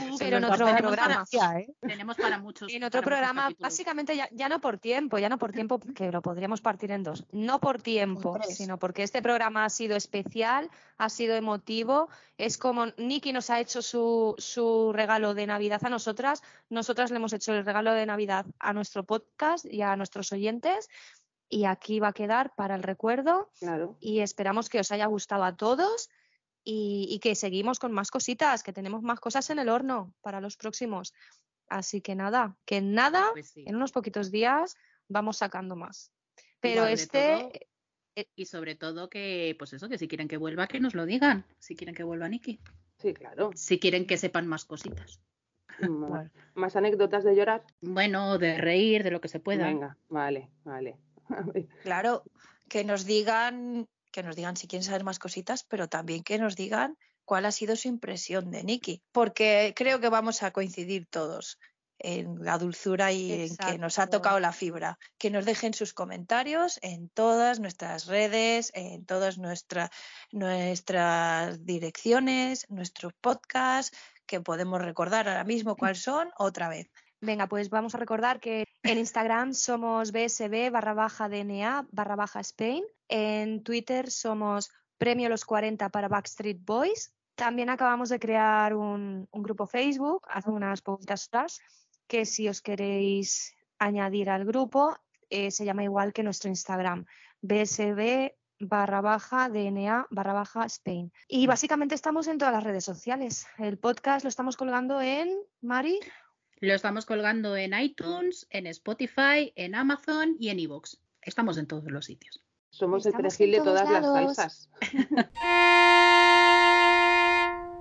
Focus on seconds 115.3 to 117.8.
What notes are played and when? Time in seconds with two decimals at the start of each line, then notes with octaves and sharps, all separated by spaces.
115.42 F4 A#5